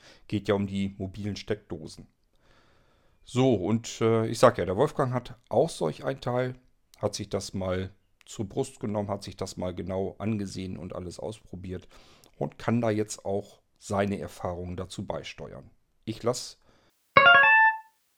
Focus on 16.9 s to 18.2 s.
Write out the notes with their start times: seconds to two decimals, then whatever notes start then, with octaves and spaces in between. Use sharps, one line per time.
17.17 C#5
17.26 F5
17.34 C#5
17.43 A5